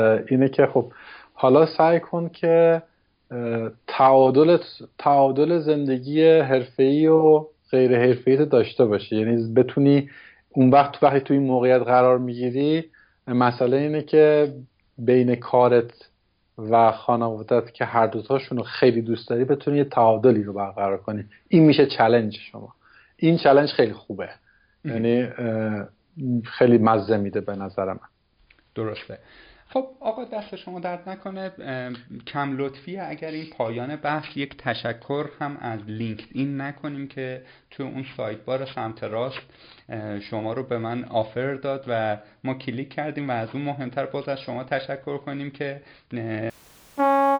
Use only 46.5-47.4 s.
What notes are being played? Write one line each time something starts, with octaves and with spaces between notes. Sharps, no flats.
C#4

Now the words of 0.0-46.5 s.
اینه که خب حالا سعی کن که تعادل تعادل زندگی حرفه‌ای و غیر حرفه‌ای داشته باشی. یعنی بتونی اون وقت وقتی تو این موقعیت قرار می‌گیری مسئله اینه که بین کارت و خانوادت که هر دوتاشون رو خیلی دوست داری بتونی یه تعادلی رو برقرار کنی. این میشه challenge شما. این challenge خیلی خوبه. یعنی خیلی مزه میده به نظر من. درسته. خب آقا دست شما درد نکنه. کم لطفی اگر این پایان بحث یک تشکر هم از LinkedIn نکنیم که تو اون sidebar سمت راست شما رو به من offer داد و ما کلیک کردیم و از اون مهمتر باز از شما تشکر کنیم که